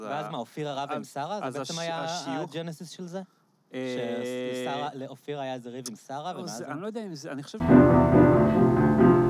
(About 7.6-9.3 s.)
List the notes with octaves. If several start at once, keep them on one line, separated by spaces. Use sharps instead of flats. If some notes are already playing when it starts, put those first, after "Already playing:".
Already playing: E2
C3 F3 B3 D4
E2
C3 F3 B3 D4
D2
C3 F3
D2
C3 F3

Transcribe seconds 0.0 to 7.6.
ואז ה- מה, אופירה רב עם אז- שרה? אז זה בעצם הש- היה השיוך- הג'נסיס של זה? אה, לאופירה היה איזה ריב עם שרה, ומאז... זה- אני לא יודע אם זה... אני חושב